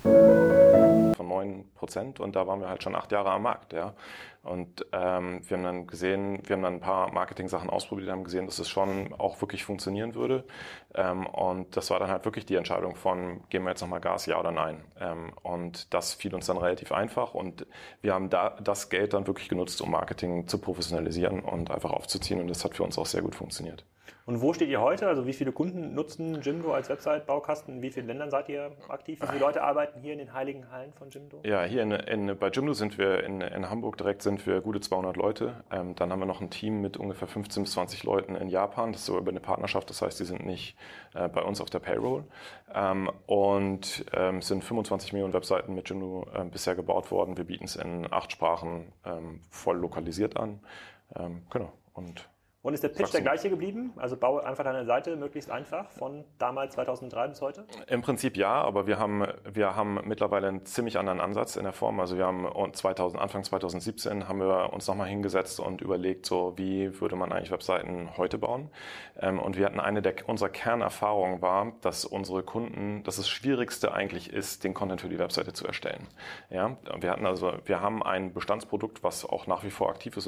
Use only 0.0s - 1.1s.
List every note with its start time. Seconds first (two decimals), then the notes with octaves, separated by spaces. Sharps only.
0.05 F#2 E3 A3 C#5
0.28 B4
0.50 C#5
0.73 F#2 E3 A3 E5